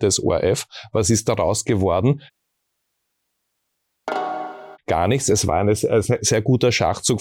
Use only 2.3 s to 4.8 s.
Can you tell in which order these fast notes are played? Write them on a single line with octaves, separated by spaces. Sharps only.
D#3 G3 F#4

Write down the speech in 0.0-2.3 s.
des ORF. Was ist daraus geworden?